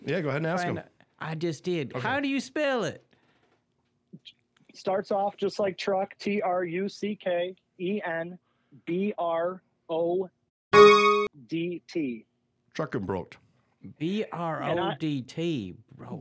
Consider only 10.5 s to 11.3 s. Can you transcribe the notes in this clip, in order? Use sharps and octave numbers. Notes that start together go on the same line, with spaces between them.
G#3 C#6 D#6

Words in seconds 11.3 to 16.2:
D T. Truckenbrodt. B R O D T, bro.